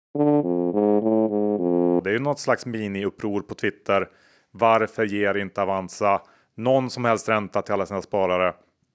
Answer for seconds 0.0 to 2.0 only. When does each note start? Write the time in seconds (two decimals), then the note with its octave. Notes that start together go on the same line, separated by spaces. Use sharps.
0.15 D3
0.44 F2
0.73 G#2
1.02 A2
1.29 G#2
1.59 F2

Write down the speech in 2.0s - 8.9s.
Det är ju något slags mini-uppror på Twitter. Varför ger inte Avanza någon som helst ränta till alla sina sparare?